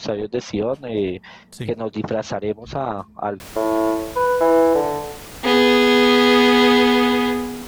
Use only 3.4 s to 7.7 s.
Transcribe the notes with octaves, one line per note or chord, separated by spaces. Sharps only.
A2
B4
E3
D3
B3 G#4